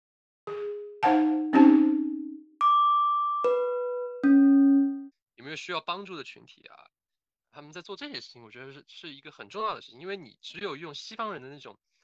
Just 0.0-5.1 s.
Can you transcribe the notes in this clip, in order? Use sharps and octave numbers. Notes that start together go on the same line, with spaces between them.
G#4
D#4 C5 F5 F#5 A5
C4 C#4 D#4 G4 C5 A5
D6
B4
C#4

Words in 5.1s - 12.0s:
有没有需要帮助的群体啊？他们在做这些事情，我觉得是是一个很重要的事情，因为你只有用西方人的那种